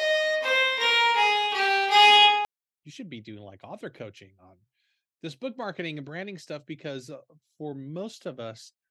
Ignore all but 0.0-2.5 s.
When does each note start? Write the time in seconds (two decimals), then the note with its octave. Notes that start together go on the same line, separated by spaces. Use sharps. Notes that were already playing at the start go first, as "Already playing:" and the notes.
Already playing: D#5
0.43 C5
0.79 A#4
1.16 G#4
1.54 G4
1.90 G#4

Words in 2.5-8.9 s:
you should be doing like author coaching on this book marketing and branding stuff because uh, for most of us